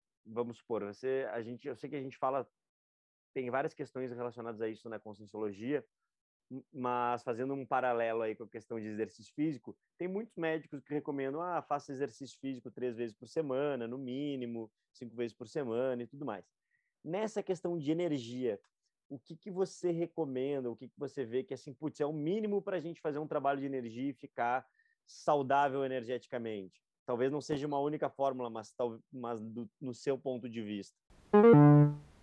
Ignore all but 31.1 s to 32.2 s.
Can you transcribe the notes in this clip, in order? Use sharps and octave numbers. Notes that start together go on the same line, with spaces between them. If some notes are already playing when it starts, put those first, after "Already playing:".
G#3
A#3
D3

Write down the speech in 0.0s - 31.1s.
vamos supor, você, a gente, eu sei que a gente fala, tem várias questões relacionadas a isso na conscienciologia, mas fazendo um paralelo aí com a questão de exercício físico, tem muitos médicos que recomendam, ah, faça exercício físico três vezes por semana, no mínimo, cinco vezes por semana e tudo mais. Nessa questão de energia, o que, que você recomenda, o que, que você vê que, assim, putz, é o mínimo para a gente fazer um trabalho de energia e ficar saudável energeticamente? Talvez não seja uma única fórmula, mas, tal, mas do, no seu ponto de vista,